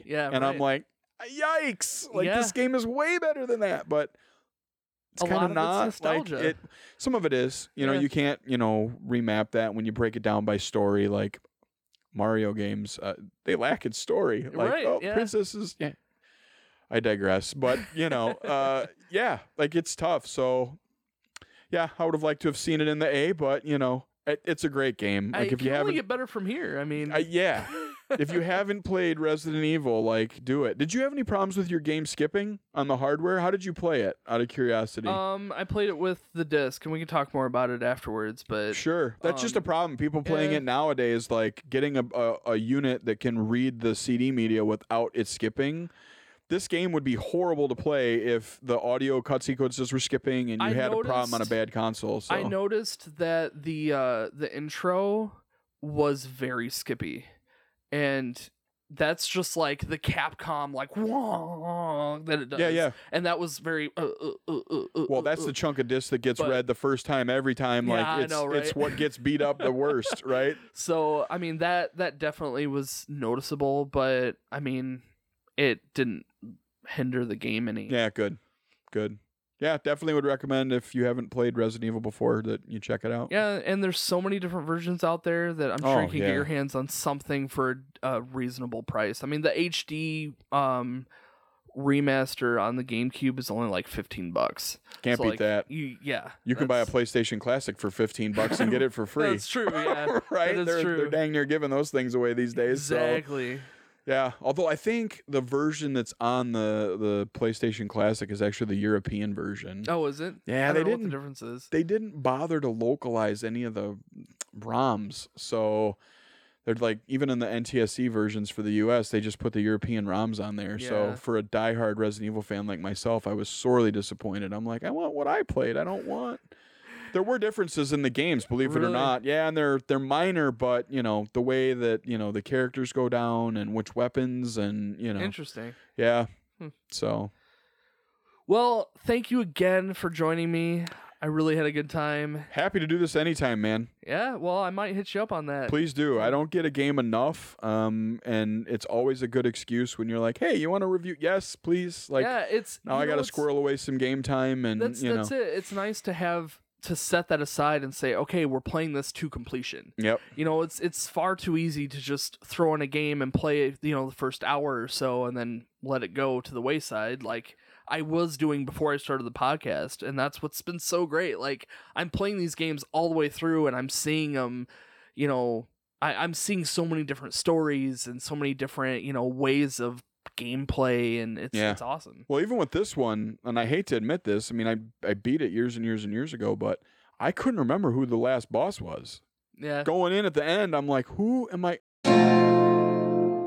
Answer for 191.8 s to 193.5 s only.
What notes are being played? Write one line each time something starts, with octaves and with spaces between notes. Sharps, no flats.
B2 F3 A3 D#4 F4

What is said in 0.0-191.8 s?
Yeah, And I'm like, yikes. Like Yeah. this game is way better than that. But it's kind of not. it's Like nostalgia. it, some of it is, you know, Yeah. you can't, you know, remap that when you break it down by story. Like Mario games, uh, they lack in story. Like, Right, oh, yeah. princesses. Yeah. I digress. But, you know, uh, yeah, like it's tough. So, yeah, I would have liked to have seen it in the A, but you know, It, it's a great game. I Like if can you haven't, get better from here. I mean, uh, yeah, if you haven't played Resident Evil, like do it. Did you have any problems with your game skipping on the hardware? How did you play it? Out of curiosity. um, I played it with the disc, and we can talk more about it afterwards. But Sure, that's just a Um, problem. People playing it nowadays, like getting a, a a unit that can read the CD media without it skipping. This game would be horrible to play if the audio cut sequences were skipping and you I had a problem on a bad console. So I noticed that the uh, the intro was very skippy, and that's just like the Capcom like wah, that it does. Yeah, yeah. and that was very. Uh, uh, uh, uh, uh, Well, that's uh, the chunk of disc that gets but- read the first time every time. Yeah, Like I it's know, right? it's what gets beat up the worst, right? So I mean that that definitely was noticeable, but I mean it didn't hinder the game any. Yeah, good, good. Yeah, definitely would recommend if you haven't played Resident Evil before that you check it out. Yeah, and there's so many different versions out there that I'm sure Oh, you can yeah. get your hands on something for a reasonable price. I mean, the HD um, remaster on the GameCube is only like 15 bucks. Can't So, beat like, that. You, yeah, You can buy a PlayStation Classic for fifteen bucks and get it for free. That's true. Yeah, right? They're, true. they're dang near giving those things away these days. So exactly. Yeah. Although I think the version that's on the the PlayStation Classic is actually the European version. Oh, is it? Yeah, they didn't- the difference is. They didn't bother to localize any of the ROMs, so they're like even in the NTSC versions for the US, they just put the European ROMs on there. So for a diehard Resident Evil fan like myself, I was sorely disappointed. I'm like, I want what I played. I don't want. There were differences in the games, believe it or not. Yeah, and they're they're minor, but you know the way that you know the characters go down and which weapons and you know Interesting. yeah. Hmm. So Well, thank you again for joining me. I really had a good time. happy to do this anytime, man. Yeah, well, I might hit you up on that. Please do. I don't get a game enough, um, and it's always a good excuse when you're like, "Hey, you want to review?" Yes, please. Like yeah, it's now, I got to squirrel away some game time, and That's you that's know, it. It's nice to have to set that aside and say, okay, we're playing this to completion. yep, You know, it's it's far too easy to just throw in a game and play, you know, the first hour or so and then let it go to the wayside like I was doing before I started the podcast, and that's what's been so great. Like I'm playing these games all the way through, and I'm seeing them, you know, I, I'm seeing so many different stories and so many different, you know, ways of gameplay, and it's Yeah. it's awesome. Well, even with this one, and I hate to admit this, I mean, I I beat it years and years and years ago, but I couldn't remember who the last boss was. Yeah, Going in at the end, I'm like, who am I?